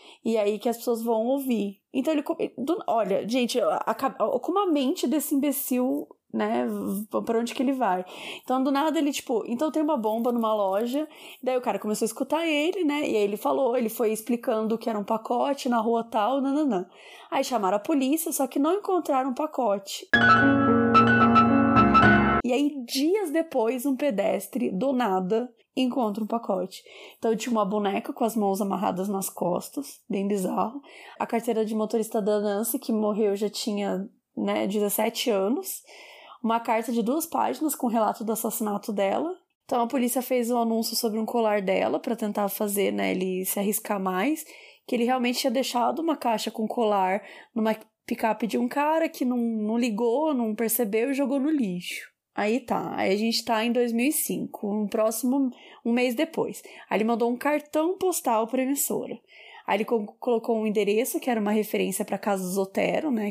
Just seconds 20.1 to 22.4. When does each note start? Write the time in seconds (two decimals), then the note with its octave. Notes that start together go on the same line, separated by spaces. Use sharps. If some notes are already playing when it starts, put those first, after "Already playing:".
20.13 A#2 G#6
20.21 F#6
20.29 E6
20.36 C#4 F#6
20.68 A#3
20.94 A#2 E6
21.07 F#6
21.20 A#2 E6
21.35 E6
21.49 C#4
21.76 C#2 E6
21.94 E6
22.02 C#2 F#6